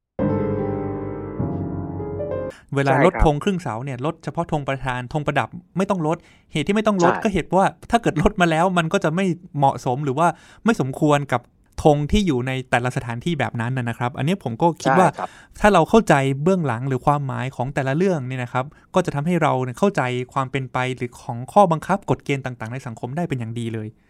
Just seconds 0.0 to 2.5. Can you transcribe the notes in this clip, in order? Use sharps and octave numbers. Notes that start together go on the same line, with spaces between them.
G#1 G2 D3 C5
A4
G#4
G4
G1 F#2 C#3 E3
G#4
D5
C5